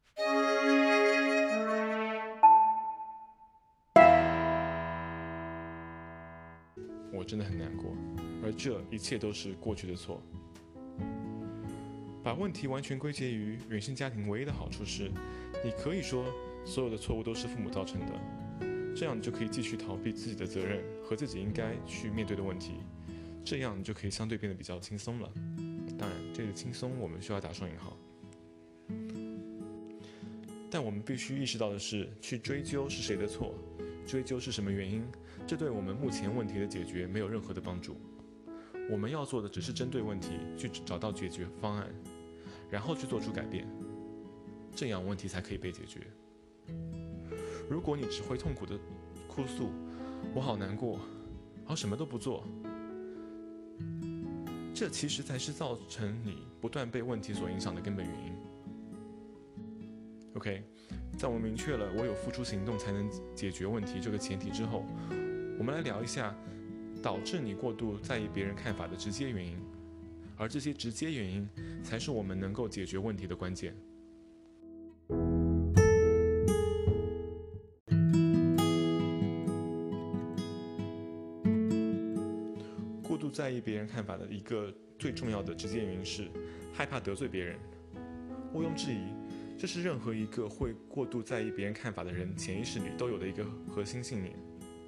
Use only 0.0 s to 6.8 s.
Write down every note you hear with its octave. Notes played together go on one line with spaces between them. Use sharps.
C#4 G#4 D#5
A3
A5
E2 E4 E5 F5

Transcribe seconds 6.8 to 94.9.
我真的很难过。”而这一切都是过去的错。把问题完全归结于原生家庭，唯一的好处是，你可以说所有的错误都是父母造成的，这样你就可以继续逃避自己的责任和自己应该去面对的问题，这样你就可以相对变得比较轻松了。当然，这个轻松我们需要打双引号。但我们必须意识到的是，去追究是谁的错，追究是什么原因，这对我们目前问题的解决没有任何的帮助。我们要做的只是针对问题去找到解决方案。然后去做出改变，这样问题才可以被解决。如果你只会痛苦的哭诉，我好难过，然后什么都不做，这其实才是造成你不断被问题所影响的根本原因。OK，在我们明确了我有付出行动才能解决问题这个前提之后，我们来聊一下导致你过度在意别人看法的直接原因。而这些直接原因，才是我们能够解决问题的关键。过度在意别人看法的一个最重要的直接原因是害怕得罪别人。毋庸置疑，这是任何一个会过度在意别人看法的人潜意识里都有的一个核心信念。